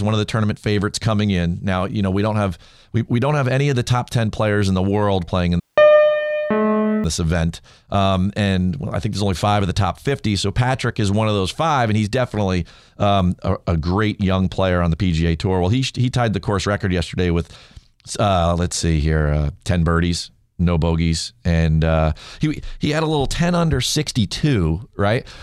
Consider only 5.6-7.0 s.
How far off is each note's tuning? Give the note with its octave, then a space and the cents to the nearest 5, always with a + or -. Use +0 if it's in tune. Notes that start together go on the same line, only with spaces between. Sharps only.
D5 +45
A3 -45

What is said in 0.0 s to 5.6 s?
one of the tournament favorites coming in. Now, you know, we don't have we, we don't have any of the top 10 players in the world playing in